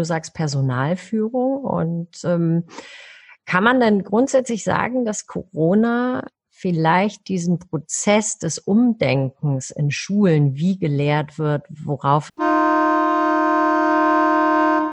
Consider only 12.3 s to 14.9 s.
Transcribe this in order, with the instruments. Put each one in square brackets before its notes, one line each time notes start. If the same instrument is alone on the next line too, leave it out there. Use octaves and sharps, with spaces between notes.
[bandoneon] D#4 F4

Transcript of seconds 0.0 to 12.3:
sagst Personalführung. Und ähm, kann man denn grundsätzlich sagen, dass Corona vielleicht diesen Prozess des Umdenkens in Schulen, wie gelehrt wird, worauf